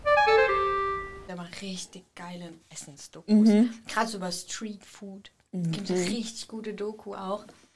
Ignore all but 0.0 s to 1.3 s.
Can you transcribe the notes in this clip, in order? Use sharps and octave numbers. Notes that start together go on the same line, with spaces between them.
D5
G#5
A4
C5
G4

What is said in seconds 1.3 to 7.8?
ja immer richtig geile Essensdokus. Mhm. Gerade so über Street Food. Mhm. Gibt es richtig gute Doku auch.